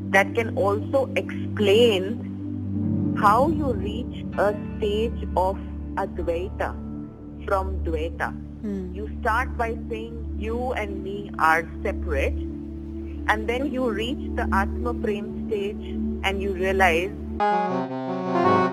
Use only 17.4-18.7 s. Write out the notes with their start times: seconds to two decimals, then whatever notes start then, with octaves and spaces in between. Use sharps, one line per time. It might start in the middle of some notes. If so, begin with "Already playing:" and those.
Already playing: G#3 G#4
17.52 F#3
17.69 C3
17.89 C3
18.07 F#3
18.25 C3
18.34 F4
18.44 G#2 F#3 F#4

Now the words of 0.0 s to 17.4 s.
that can also explain how you reach a stage of Advaita from Dvaita. Mm. You start by saying you and me are separate and then you reach the Atma Prem stage and you realize